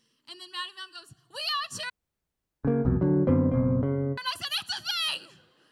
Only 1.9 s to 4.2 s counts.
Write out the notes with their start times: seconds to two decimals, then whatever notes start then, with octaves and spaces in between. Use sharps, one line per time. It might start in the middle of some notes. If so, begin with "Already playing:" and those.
2.65 C#3 A#3
2.85 C2 F2 B2
3.01 D3 F#3
3.27 F#2 D3 B3 C4
3.52 F#1 B2 C4
3.83 C#3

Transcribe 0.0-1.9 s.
And then Maddie Mom goes, We out here.